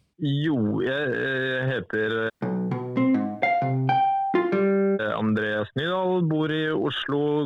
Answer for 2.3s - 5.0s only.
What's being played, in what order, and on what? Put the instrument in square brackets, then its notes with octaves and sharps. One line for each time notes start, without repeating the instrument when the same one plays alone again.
[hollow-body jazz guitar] B1
B2
C4
G#2
F5
C3
G5
F4
G3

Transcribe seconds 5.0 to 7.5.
Andreas Nydal, bor i Oslo,